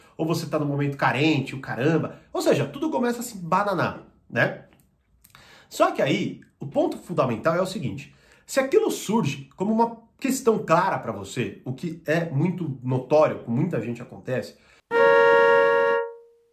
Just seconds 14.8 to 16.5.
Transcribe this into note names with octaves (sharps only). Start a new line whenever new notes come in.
A#4 C#5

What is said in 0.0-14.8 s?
ou você está num momento carente, o caramba. Ou seja, tudo começa a se bananar, né? Só que aí, o ponto fundamental é o seguinte: se aquilo surge como uma questão clara para você, o que é muito notório, com muita gente acontece,